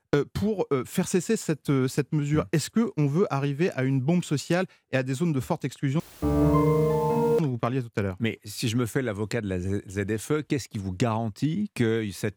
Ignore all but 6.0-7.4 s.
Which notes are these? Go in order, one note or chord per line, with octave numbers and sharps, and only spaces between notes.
D2
D#3
C6
A5
A#3